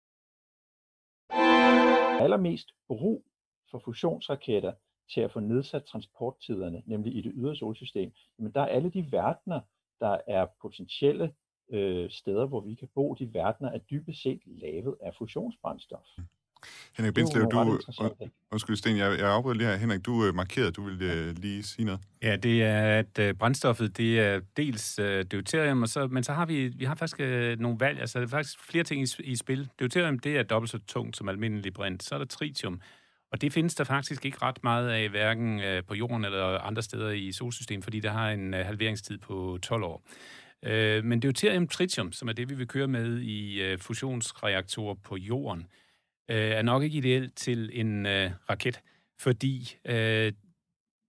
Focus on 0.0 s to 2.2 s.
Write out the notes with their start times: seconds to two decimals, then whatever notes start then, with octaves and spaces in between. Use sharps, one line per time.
1.32 B3 E4 B4 C5 G5 A5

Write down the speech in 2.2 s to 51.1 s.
allermest brug for fusionsraketter til at få nedsat transporttiderne, nemlig i det ydre solsystem, men der er alle de verdener, der er potentielle øh, steder, hvor vi kan bo, de verdener er dybest set lavet af fusionsbrændstof. Henrik Bindslev, du... Undskyld, Sten, jeg, jeg afbryder lige her. Henrik, du uh, markerede, du ville uh, lige sige noget. Ja, det er, at uh, brændstoffet, det er dels uh, deuterium, og så, men så har vi, vi har faktisk uh, nogle valg, altså der er faktisk flere ting i, i spil. Deuterium, det er dobbelt så tungt som almindelig brint. Så er der tritium, og det findes der faktisk ikke ret meget af, hverken øh, på jorden eller andre steder i solsystemet, fordi det har en øh, halveringstid på 12 år. Øh, men deuterium tritium, som er det, vi vil køre med i fusionsreaktorer på jorden, er nok ikke ideelt til en raket, fordi 4